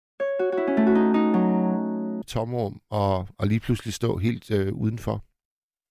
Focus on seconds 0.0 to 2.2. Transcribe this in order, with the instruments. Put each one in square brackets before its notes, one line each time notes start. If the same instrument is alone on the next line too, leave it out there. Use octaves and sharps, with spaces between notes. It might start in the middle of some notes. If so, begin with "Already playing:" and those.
[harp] C#5
F#4
F#4
E4
C#4
A3
F#4
D#4
D#4
F#3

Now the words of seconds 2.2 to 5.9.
tomrum og, og lige pludselig stå helt øh, udenfor.